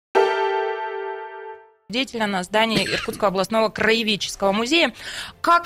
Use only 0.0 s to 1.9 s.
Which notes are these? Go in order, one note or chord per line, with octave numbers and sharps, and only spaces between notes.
G4 A4 A#4 E5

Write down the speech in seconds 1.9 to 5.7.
деятеля на здании Иркутского областного краеведческого музея. Как